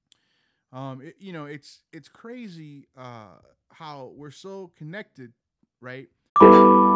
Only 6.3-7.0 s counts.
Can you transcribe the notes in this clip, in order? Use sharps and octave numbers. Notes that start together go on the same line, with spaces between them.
D6
G3 B3 E4 A4 B5